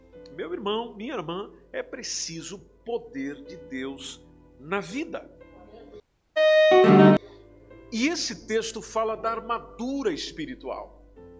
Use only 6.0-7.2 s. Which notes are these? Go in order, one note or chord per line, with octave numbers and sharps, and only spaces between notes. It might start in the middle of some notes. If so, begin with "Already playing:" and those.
D#5
F#4
D3 G3 A3
D#4